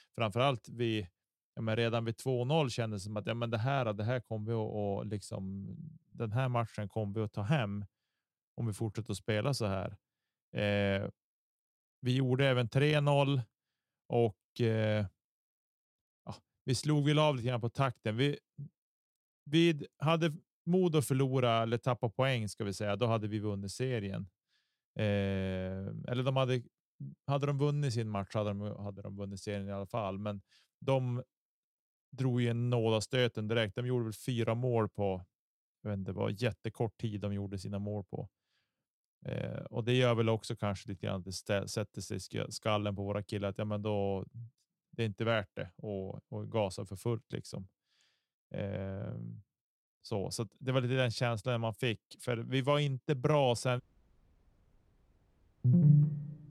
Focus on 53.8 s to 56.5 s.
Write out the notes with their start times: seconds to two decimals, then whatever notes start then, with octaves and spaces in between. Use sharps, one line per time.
55.65 B2
55.73 F3
55.82 D3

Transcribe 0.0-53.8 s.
framförallt vi ja, men redan vid 2-0 kändes det som att ja, men det här, det här kommer vi att och liksom, den här matchen kommer vi att ta hem om vi fortsätter att spela så här. Eh, vi gjorde även 3-0 och eh, ja, vi slog väl av lite grann på takten. Vi, vi hade mod att förlora eller tappa poäng ska vi säga. Då hade vi vunnit serien. Eh, eller de hade hade de vunnit sin match hade de, hade de vunnit serien i alla fall, men de drog ju en nådastöten direkt. De gjorde väl fyra mål på, jag vet inte, det var jättekort tid de gjorde sina mål på. Eh, och det gör väl också kanske lite grann att det sätter sig i skallen på våra killar att ja, men då det är inte värt det och, och gasa för fullt liksom. Eh, så, så det var lite den känslan man fick, för vi var inte bra sen.